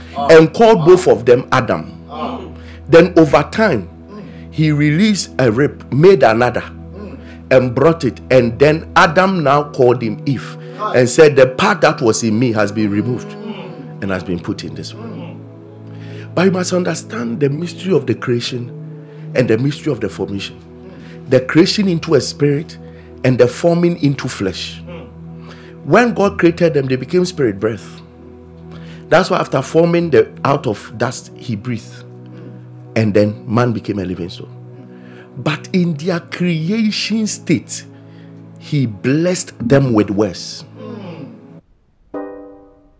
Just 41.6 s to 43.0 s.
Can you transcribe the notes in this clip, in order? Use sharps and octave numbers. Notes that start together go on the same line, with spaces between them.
D4 G4 B4 C5 D#5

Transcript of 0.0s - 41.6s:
ah. and called both of them Adam. Ah. Then over time, hmm. he released a rib, made another, hmm. and brought it. And then Adam now called him Eve ah. and said, The part that was in me has been removed hmm. and has been put in this one. But you must understand the mystery of the creation and the mystery of the formation. The creation into a spirit and the forming into flesh. When God created them, they became spirit breath. That's why after forming the out of dust, he breathed. And then man became a living soul. But in their creation state, he blessed them with words.